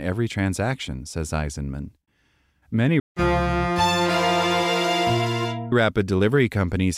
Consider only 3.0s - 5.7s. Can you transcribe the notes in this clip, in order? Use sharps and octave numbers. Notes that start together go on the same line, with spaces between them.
C#2 C3 F3 F4
F#2 A5
E4 A#4 F5
A#2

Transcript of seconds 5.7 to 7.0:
rapid delivery companies